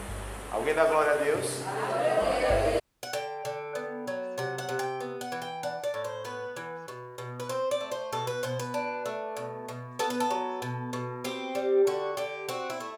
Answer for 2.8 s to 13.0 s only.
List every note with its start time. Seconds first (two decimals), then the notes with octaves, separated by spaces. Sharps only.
3.03 F#5
3.13 D3 G5
3.45 D3
3.75 B3
4.07 F#3
4.38 C3 F#5
4.58 F#5
4.69 C3
4.79 G5
5.00 B3
5.21 F#5
5.32 E3
5.42 G5
5.63 D4 F#5
5.84 D5
5.94 A2
6.04 C5
6.25 B3 B4
6.56 E3
6.88 B2
7.18 B2
7.40 B4
7.49 C4 C5
7.71 D5
7.81 A3
7.92 C5
8.13 B2 A4
8.27 B4
8.43 B2 C5
8.59 B4
8.74 D4
9.06 A3
9.37 B2
9.68 B2
9.99 B3 A4
10.10 B4
10.20 A4
10.30 F#3
10.62 B2
10.93 B2
11.24 C4 G4
11.55 G3
11.87 D3 F#4
12.17 D3 G4
12.49 C4 F#4
12.70 E4
12.80 A3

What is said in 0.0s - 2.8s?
Alguém dá glória a Deus?